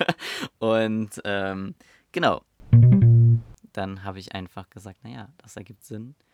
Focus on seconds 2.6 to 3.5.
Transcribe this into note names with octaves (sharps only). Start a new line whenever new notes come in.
A#2
B2
G3
A#2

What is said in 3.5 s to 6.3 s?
dann habe ich einfach gesagt, naja, das ergibt Sinn.